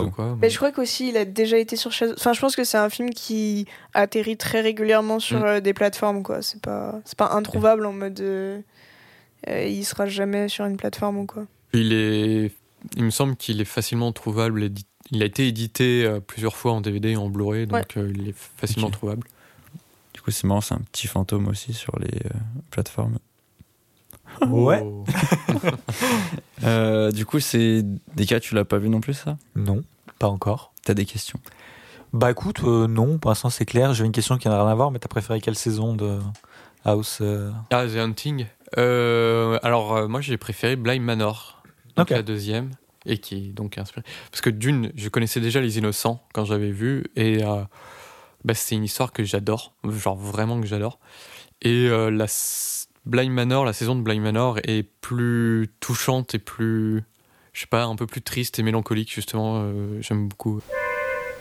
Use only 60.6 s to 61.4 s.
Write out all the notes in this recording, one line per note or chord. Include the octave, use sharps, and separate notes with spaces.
B4 C5 D5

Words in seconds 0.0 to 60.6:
ou quoi. Mais je crois qu'aussi, il a déjà été sur Shadow. Enfin, je pense que c'est un film qui atterrit très régulièrement sur Mm. euh, des plateformes, quoi. C'est pas, c'est pas introuvable en mode. euh, euh, il sera jamais sur une plateforme ou quoi. Il est, il me semble qu'il est facilement trouvable. édi- Il a été édité euh, plusieurs fois en DVD et en Blu-ray, donc euh, il est facilement Ok. trouvable. Du coup, c'est marrant, c'est un petit fantôme aussi sur les euh, plateformes. Ouais. Euh, du coup, c'est des cas, tu l'as pas vu non plus, ça? Non, pas encore. T'as des questions? Bah écoute, euh, non, pour l'instant c'est clair. J'ai une question qui n'a rien à voir, mais t'as préféré quelle saison de House euh? Ah, The Hunting. Euh, alors, euh, moi, j'ai préféré Blind Manor, donc Ok. la deuxième, et qui est donc inspirée. Parce que d'une, je connaissais déjà Les Innocents quand j'avais vu, et euh, bah, c'est une histoire que j'adore, genre vraiment que j'adore. Et euh, la Blind Manor, la saison de Blind Manor est plus touchante et plus, je sais pas, un peu plus triste et mélancolique, justement. euh, J'aime beaucoup.